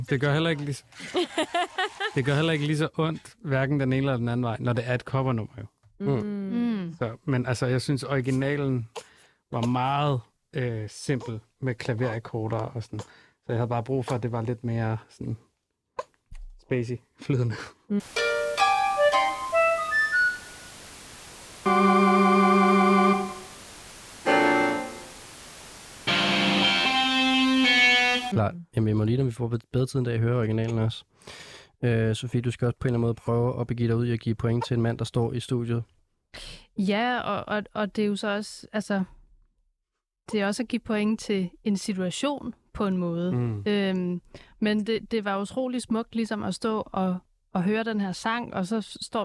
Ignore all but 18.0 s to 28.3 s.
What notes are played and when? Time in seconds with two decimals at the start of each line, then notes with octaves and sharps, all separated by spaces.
18.16 A#4 D5
18.58 G5 G#5 D6
18.97 D5
19.12 D#4 G5 C6
19.52 E5
19.77 D#6
19.91 A6
20.12 F#6
21.66 G3 F#4 C6 D6
24.26 A#2 F3 F#3 C4 D4 A4
26.08 G2 F3
26.63 F4 G5
26.85 C4
27.64 B3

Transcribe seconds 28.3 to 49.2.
Klart. Jamen, jeg må lige, når vi får bed- bedre tid en dag, høre originalen også. Øh, Sofie, du skal også på en eller anden måde prøve at begive dig ud i at give point til en mand, der står i studiet. Ja, og, og, og det er jo så også, altså, det er også at give point til en situation på en måde. Mm. Øhm, men det, det var utrolig smukt ligesom at stå og, og høre den her sang, og så står